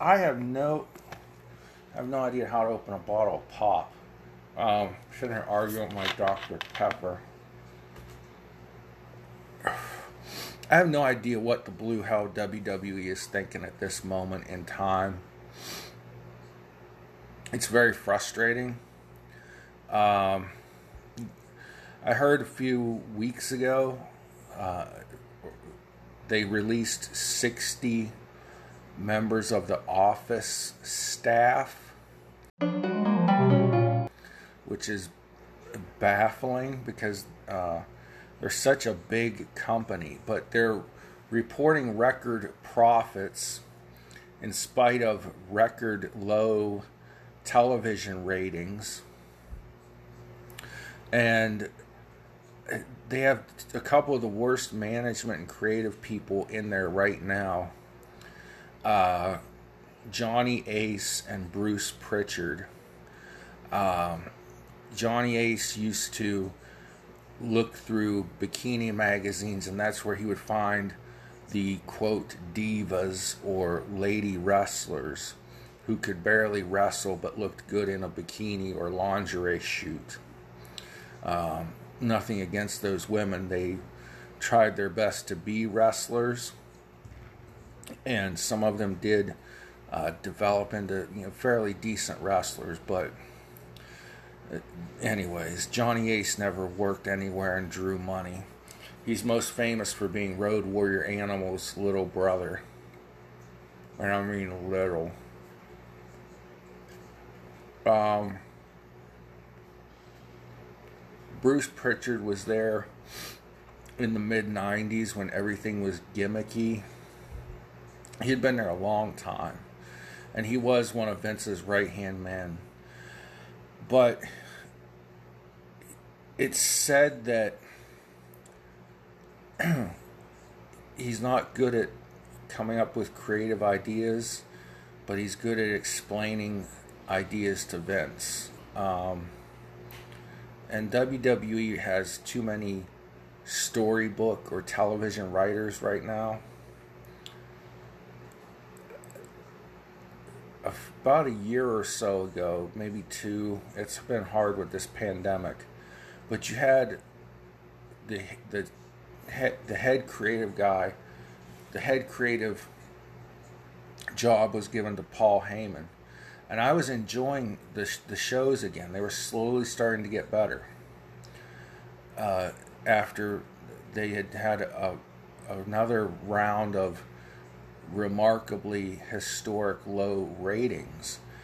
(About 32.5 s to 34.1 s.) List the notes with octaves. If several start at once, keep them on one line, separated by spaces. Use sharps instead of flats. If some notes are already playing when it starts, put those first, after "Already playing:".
F3 D4
F#3
G3 F#4
G#3
G#3 A#3
F3
G3
C3
B2 C#4
A#2 F4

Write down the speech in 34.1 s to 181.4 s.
which is baffling because uh, they're such a big company, but they're reporting record profits in spite of record low television ratings. And they have a couple of the worst management and creative people in there right now. Uh, Johnny Ace and Bruce Pritchard. Um, Johnny Ace used to look through bikini magazines, and that's where he would find the quote divas or lady wrestlers who could barely wrestle but looked good in a bikini or lingerie shoot. Um, nothing against those women. They tried their best to be wrestlers. and some of them did uh, develop into you know fairly decent wrestlers. But uh, anyways, Johnny Ace never worked anywhere and drew money. He's most famous for being Road Warrior Animal's little brother. And I mean little. Um, Bruce Pritchard was there in the mid 90s when everything was gimmicky. He had been there a long time. And he was one of Vince's right hand men. But it's said that he's not good at coming up with creative ideas, but he's good at explaining ideas to Vince. Um, and WWE has too many storybook or television writers right now. About a year or so ago, maybe two, it's been hard with this pandemic, but you had the the head, the head creative guy, the head creative job was given to Paul Heyman. And I was enjoying the, the shows again. They were slowly starting to get better. Uh, after they had had a, another round of remarkably historic low ratings.